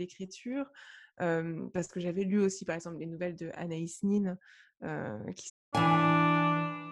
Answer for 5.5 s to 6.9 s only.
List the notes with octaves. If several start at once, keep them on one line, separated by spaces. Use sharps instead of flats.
E3 D4 G#5